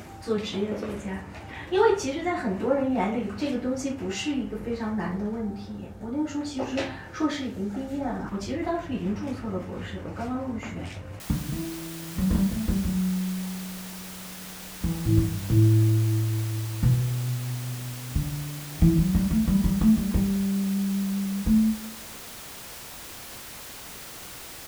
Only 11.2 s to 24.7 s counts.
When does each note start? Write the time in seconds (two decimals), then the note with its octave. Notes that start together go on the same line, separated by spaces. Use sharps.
11.30 D3
11.52 E3
12.18 F#3
12.30 A3
12.35 G3
12.51 A3
12.68 G3
12.85 F#3
14.84 E3
15.05 A2
15.17 G2
15.50 A2
16.83 B2
18.15 D3
18.82 E3
18.98 F#3
19.15 G3
19.31 A3
19.48 G3
19.64 G3
19.81 A3
19.97 G3
20.14 G3
21.46 A3